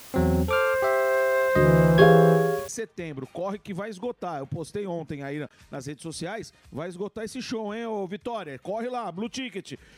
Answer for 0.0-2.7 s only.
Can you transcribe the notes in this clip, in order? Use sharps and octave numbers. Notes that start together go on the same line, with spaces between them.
E2 F#3 C4
A4 C5 D6 F6
G4 E5
D2 E3 D#5
G4 G#4 C#5 F5 G#6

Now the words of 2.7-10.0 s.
setembro. Corre que vai esgotar. Eu postei ontem aí na- nas redes sociais, vai esgotar esse show, hein, ô Vitória? Corre lá, Blue Ticket.